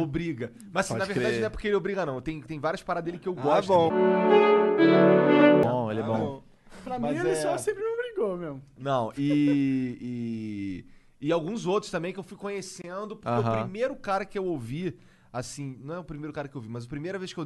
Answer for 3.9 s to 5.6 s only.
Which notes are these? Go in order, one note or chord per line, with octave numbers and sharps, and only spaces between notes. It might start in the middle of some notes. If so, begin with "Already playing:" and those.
Already playing: F#3 A3 D4
G#4
D3 F#3 B3 D4 E4
D4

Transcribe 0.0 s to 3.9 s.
obriga. Mas assim, Pode na verdade crer. não é porque ele obriga, não. Tem, tem várias paradas dele que eu Ah, gosto. bom.